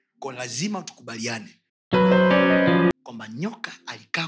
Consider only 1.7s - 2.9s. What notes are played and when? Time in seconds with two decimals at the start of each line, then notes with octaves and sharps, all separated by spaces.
1.93 F#3 B4
2.12 C5
2.30 C#4 D5
2.50 D#5
2.67 F3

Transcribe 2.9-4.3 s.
kwamba nyoka alikaa